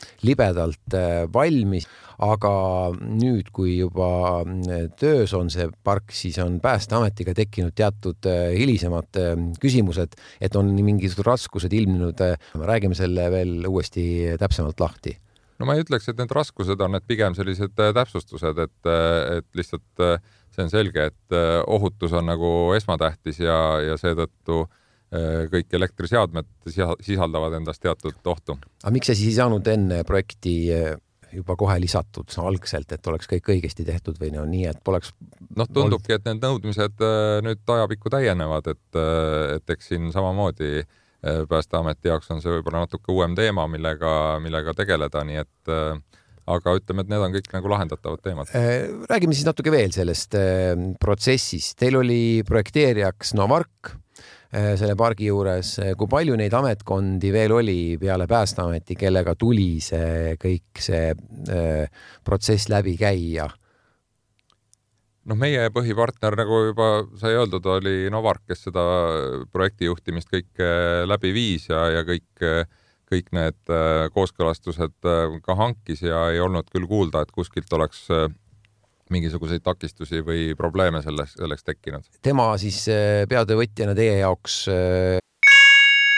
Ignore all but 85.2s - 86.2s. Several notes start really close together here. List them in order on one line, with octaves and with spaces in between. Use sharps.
C#7 G#6 F7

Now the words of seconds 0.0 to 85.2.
libedalt äh, valmis, aga nüüd, kui juba äh, töös on see park, siis on Päästeametiga tekkinud teatud äh, hilisemad küsimused, et on mingisugused raskused ilmnenud. räägime selle veel uuesti täpsemalt lahti no ma ei ütleks, et need raskused on, et pigem sellised täpsustused, et, et lihtsalt see on selge, et äh, ohutus on nagu esmatähtis ja, ja seetõttu äh, kõik elektriseadmed sisaldavad endas teatud ohtu. aga miks see siis ei saanud enne projekti äh, juba kohe lisatud algselt, et oleks kõik õigesti tehtud või no nii, et poleks noh, tundubki, et need nõudmised nüüd ajapikku täienevad, et, et eks siin samamoodi Päästeameti jaoks on see võib-olla natuke uuem teema, millega, millega tegeleda, nii et aga ütleme, et need on kõik nagu lahendatavad teemad. Äh, räägime siis natuke veel sellest äh, protsessist. Teil oli projekteerijaks Novark äh, selle pargi juures. kui palju neid ametkondi veel oli peale Päästeameti, kellega tuli see kõik see protsess läbi käia? noh, meie põhipartner, nagu juba sai öeldud, oli Novark, kes seda projekti juhtimist kõike läbi viis ja, ja kõik kõik need äh, kooskõlastused äh, ka hankis ja ei olnud küll kuulda, et kuskilt oleks äh, mingisuguseid takistusi või probleeme selles, selleks tekkinud. tema siis peatöövõtjana teie jaoks